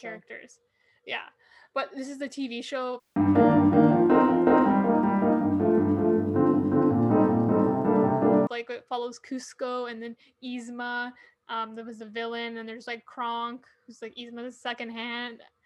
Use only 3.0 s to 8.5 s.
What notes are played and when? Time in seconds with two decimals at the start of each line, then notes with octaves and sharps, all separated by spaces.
3.16 G2
3.35 D#3 A#3 D4
3.53 G2
3.72 D#3 A#3 D4
3.91 F3
4.10 C4 D#4 A#4
4.28 F3
4.47 C4 D#4 A#4
4.65 G3
4.84 A#3 D#4
5.03 G3
5.22 A#3 D#4
5.41 G2
5.60 F3 A3
5.77 G2
5.97 F3 A3
6.15 G2
6.34 D3 F3 C4
6.53 G2
6.71 D3 F3 C4
6.90 A#2
7.09 G3 C4 D#4 A4
7.28 A#2
7.47 G3 C4 D#4 A4
7.66 C3
7.84 G3 A#3 D4 A4
8.03 C3
8.22 G3 A#3 D4 A4